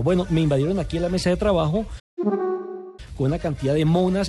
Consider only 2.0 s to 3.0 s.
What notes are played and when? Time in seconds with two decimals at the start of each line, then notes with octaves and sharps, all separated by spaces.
2.18 F4
2.24 G#3
2.31 G4
2.37 F#4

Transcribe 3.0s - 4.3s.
con una cantidad de monas.